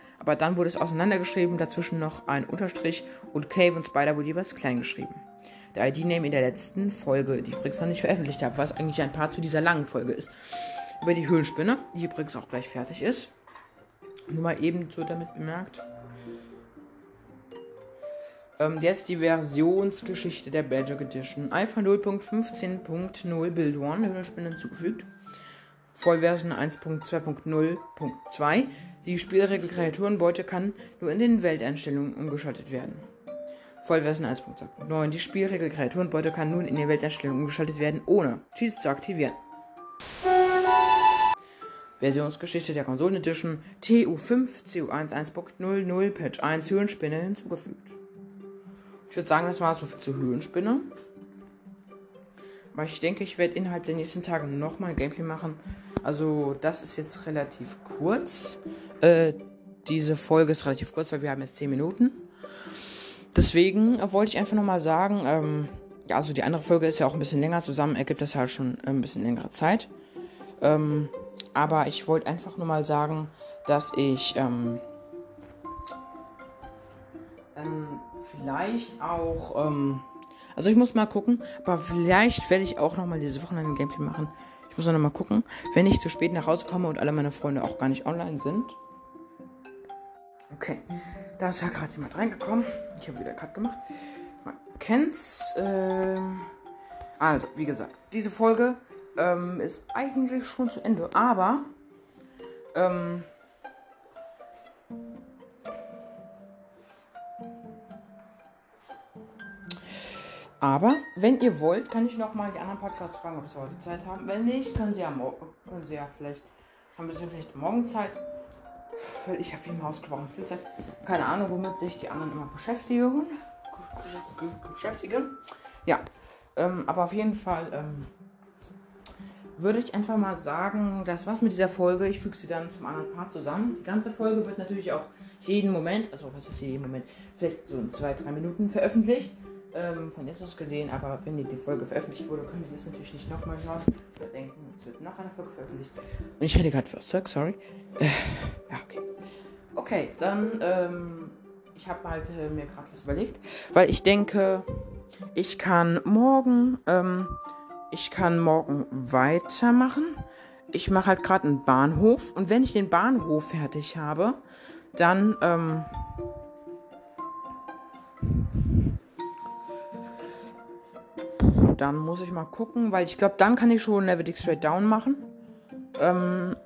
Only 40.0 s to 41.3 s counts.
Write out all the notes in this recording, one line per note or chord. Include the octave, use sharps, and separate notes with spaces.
F#4 G4
A5 B5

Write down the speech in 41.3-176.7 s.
Versionsgeschichte der Konsolen Edition TU5 CU1 1.00 Patch 1 Höhlenspinne hinzugefügt. Ich würde sagen, das war so viel zur Höhlenspinne. Aber ich denke, ich werde innerhalb der nächsten Tage nochmal ein Gameplay machen. Also, das ist jetzt relativ kurz. Äh, diese Folge ist relativ kurz, weil wir haben jetzt 10 Minuten. Deswegen wollte ich einfach nochmal sagen, ähm, ja, also die andere Folge ist ja auch ein bisschen länger zusammen, ergibt das halt schon ein bisschen längere Zeit. Ähm, aber ich wollte einfach nur mal sagen, dass ich ähm, dann vielleicht auch, ähm, also ich muss mal gucken, aber vielleicht werde ich auch noch mal diese Woche ein Gameplay machen. Ich muss noch mal gucken, wenn ich zu spät nach Hause komme und alle meine Freunde auch gar nicht online sind. Okay, da ist ja gerade jemand reingekommen. Ich habe wieder Cut gemacht. Man kennt's. Ähm, also, wie gesagt, diese Folge ähm, ist eigentlich schon zu Ende. Aber, ähm, aber, wenn ihr wollt, kann ich noch mal die anderen Podcasts fragen, ob sie heute Zeit haben. Wenn nicht, können sie ja, können sie ja vielleicht, haben sie vielleicht morgen Zeit. Ich habe immer ausgesprochen viel Zeit. Keine Ahnung, womit sich die anderen immer beschäftigen. Beschäftigen. Ja, ähm, aber auf jeden Fall, ähm, würde ich einfach mal sagen, das war's mit dieser Folge. Ich füge sie dann zum anderen Part zusammen. Die ganze Folge wird natürlich auch jeden Moment, also was ist jeden Moment, vielleicht so in zwei, drei Minuten veröffentlicht. Ähm, von aus gesehen, aber wenn die, Folge veröffentlicht wurde, könnt ihr das natürlich nicht nochmal hören oder denken, es wird noch eine Folge veröffentlicht. Und ich rede gerade Zeug, sorry. Äh, ja, okay. Okay, dann, ähm, ich habe halt äh, mir gerade was überlegt, weil ich denke, ich kann morgen, ähm, ich kann morgen weitermachen. Ich mache halt gerade einen Bahnhof und wenn ich den Bahnhof fertig habe, dann ähm, dann muss ich mal gucken, weil ich glaube, dann kann ich schon Level Dick Straight Down machen. Ähm,